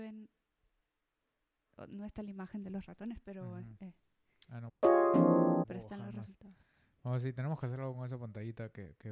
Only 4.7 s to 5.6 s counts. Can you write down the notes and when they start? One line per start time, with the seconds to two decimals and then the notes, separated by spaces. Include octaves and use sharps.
4.83 F4 G4 G#4 C#5 D#5
5.14 E3 F3 A#3 C4 D4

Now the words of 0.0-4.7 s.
ven, no está la imagen de los ratones, pero, eh, ah,